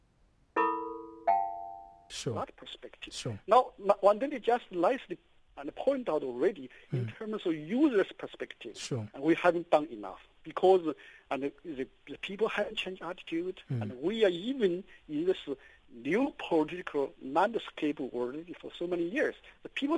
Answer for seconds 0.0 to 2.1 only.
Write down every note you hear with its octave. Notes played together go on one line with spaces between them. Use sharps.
E4 A4 A#4 B5 C#6 D#6
F5 G5 A5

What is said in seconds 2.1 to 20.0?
sure. that perspective. Sure. Now, one thing just nicely and point out already mm. in terms of user's perspective, sure. and we haven't done enough because and the, the, the people haven't changed attitude, mm. and we are even in this new political landscape already for so many years. The people